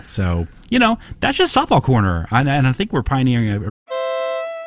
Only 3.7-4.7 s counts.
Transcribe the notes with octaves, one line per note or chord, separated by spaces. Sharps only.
C5 E5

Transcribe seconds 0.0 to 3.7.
So you know, that's just softball corner, and, and I think we're pioneering a, a